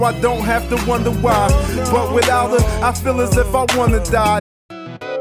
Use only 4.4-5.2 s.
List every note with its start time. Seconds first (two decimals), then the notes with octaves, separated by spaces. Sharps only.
4.70 F#3 E4
4.86 B2 E3
5.01 D3 C4 F#4 B4 D#5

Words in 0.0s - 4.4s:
I don't have to wonder why. But without her, I feel as if I wanna die.